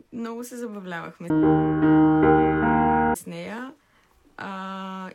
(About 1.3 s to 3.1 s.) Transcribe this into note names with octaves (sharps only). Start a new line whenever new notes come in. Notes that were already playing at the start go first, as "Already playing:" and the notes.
Already playing: D#3
D#2
D#3
D#2
A#3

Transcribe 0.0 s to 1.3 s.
много се забавлявахме